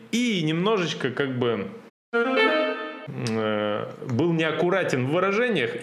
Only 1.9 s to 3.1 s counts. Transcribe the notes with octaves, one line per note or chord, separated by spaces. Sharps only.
A#3
C4
A4
D#4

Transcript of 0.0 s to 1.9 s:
И немножечко как бы